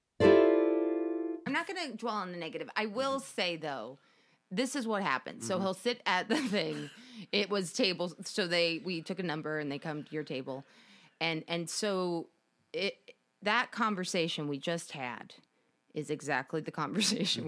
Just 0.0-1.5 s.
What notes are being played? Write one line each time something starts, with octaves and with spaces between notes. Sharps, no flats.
E4 F4 G4 A4 C5 D5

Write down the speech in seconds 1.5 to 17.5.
I'm not going to dwell on the negative. I will Mm-hmm. say though, this is what happened. So he'll sit at the thing. It was tables. So they we took a number and they come to your table, and and so it that conversation we just had is exactly the conversation Mm-hmm.